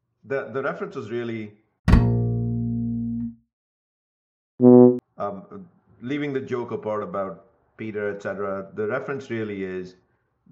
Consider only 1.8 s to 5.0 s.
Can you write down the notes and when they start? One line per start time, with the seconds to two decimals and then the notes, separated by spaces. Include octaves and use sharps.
1.88 A#1 A#3
4.61 B2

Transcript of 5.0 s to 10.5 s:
um, leaving the joke apart about Peter, etc. The reference really is